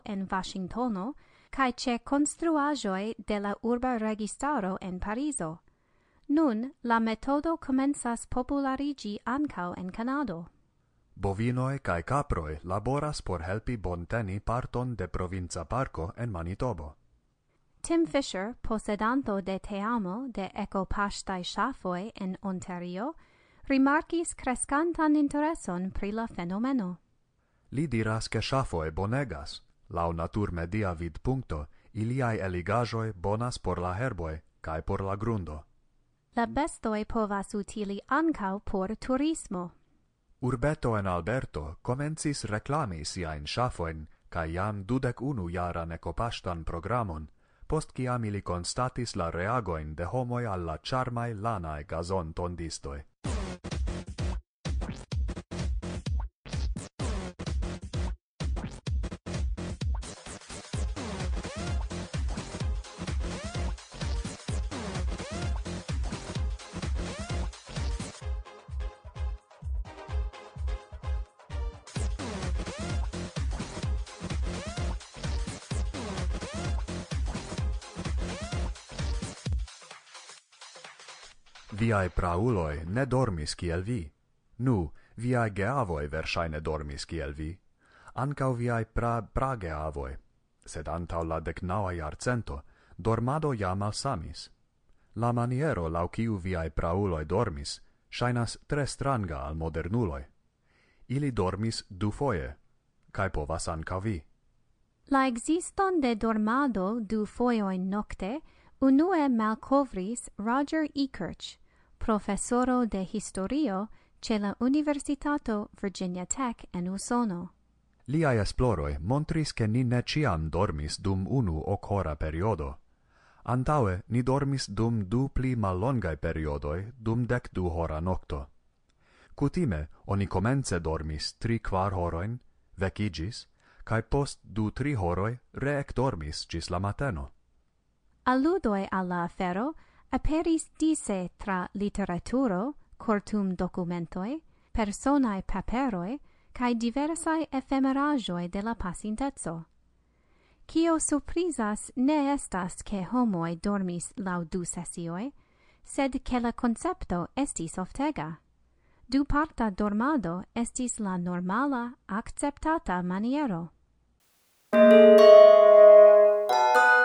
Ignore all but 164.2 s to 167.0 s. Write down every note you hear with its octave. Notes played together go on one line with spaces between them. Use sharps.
G#3 A#3 G#4
A4
D#5 E5 C#6
B2 F#5 A5
B3 D#6 F#6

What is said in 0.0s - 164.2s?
en Washingtono cae ce construajoi de la urba registaro en Pariso, Nun la metodo comenzas popularigi ancao en Canado. Bovinoi cae caproi laboras por helpi bonteni parton de provinza parco en Manitobo. Tim Fisher, posedanto de teamo de ecopastai shafoi en Ontario, rimarcis crescantan intereson pri la fenomeno. Li diras che shafoi bonegas, lau natur media vid punto, iliai eligajoi bonas por la herboi, cae por la grundo. La bestoi povas utili ancau por turismo. Urbeto en Alberto comencis reclami siain shafoen, ca iam dudec unu jaran ecopastan programon, post ciam ili constatis la reagoin de homoi alla charmai lanae gazon tondistoi. viae prauloi ne dormis kiel vi. Nu, viae geavoi versaine dormis kiel vi. Ancau viae pra, prageavoi, sed antau la decnaua iarcento, dormado jam malsamis. La maniero lau ciu viae prauloi dormis, shainas tre stranga al modernuloi. Ili dormis du foie, cae povas ancau vi. La existon de dormado du foioin nocte unue malcovris Roger E. Kirch, professoro de historio ce la Universitato Virginia Tech en Usono. Liai esploroi montris che ni ne ciam dormis dum unu ocora periodo. Antaue ni dormis dum du pli mallongai periodoi dum dec du hora nocto. Cutime oni comence dormis tri quar horoin, vecigis, cae post du tri horoi reec dormis gis la mateno. Alludoi alla afero, aperis dise tra literaturo, cortum documentoi, personae paperoi, cae diversae ephemerajoi de la pasintezzo. Cio surprisas ne estas che homoi dormis lau du sesioi, sed che la concepto estis oftega. Du parta dormado estis la normala, acceptata maniero.